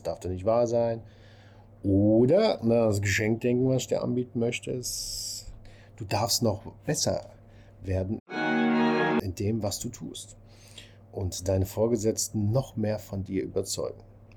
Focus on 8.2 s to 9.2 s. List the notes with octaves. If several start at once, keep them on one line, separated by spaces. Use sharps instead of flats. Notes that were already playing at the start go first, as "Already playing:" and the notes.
D#3 F#3 A#3 F#5 G#5
G#5 A#5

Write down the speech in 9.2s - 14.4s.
in dem, was du tust. Und deine Vorgesetzten noch mehr von dir überzeugen.